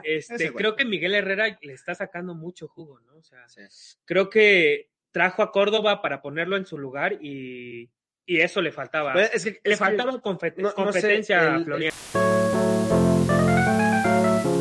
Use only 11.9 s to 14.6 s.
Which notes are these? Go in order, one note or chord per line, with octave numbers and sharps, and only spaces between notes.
A2 F#3 A3 C#5
A2 F#3 A3
F2 C3 F3 A3
F2 C3 F3 A3 D5
D#5
F5
F#5
A2 F#3 A3 G5
G#5
G5
A2 F#3 A3 F5
E5
C#3 F3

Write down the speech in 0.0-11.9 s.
Este, Ese creo que Miguel Herrera le está sacando mucho jugo, ¿no? O sea, Sí. creo que trajo a Córdoba para ponerlo en su lugar y, y eso le faltaba. Pues, es que, le es que faltaba confe- no- no sé, competencia a el- el,